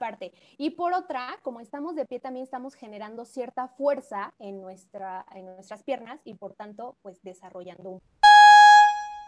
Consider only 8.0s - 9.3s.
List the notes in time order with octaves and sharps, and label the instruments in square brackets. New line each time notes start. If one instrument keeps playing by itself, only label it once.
[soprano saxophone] G#5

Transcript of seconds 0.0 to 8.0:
parte. Y por otra, como estamos de pie también estamos generando cierta fuerza en, nuestra, en nuestras piernas y por tanto pues desarrollando un